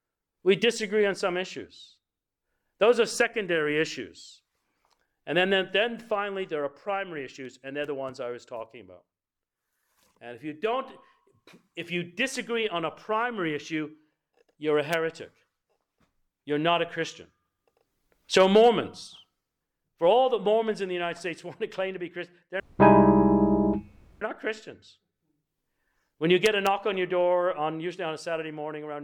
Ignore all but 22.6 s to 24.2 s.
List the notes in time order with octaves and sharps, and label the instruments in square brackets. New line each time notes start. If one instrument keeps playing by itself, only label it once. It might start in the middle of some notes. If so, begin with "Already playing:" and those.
[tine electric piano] C2 G3 G#3 D#4 E4 G#5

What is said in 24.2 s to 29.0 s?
not Christians. When you get a knock on your door, on usually on a Saturday morning around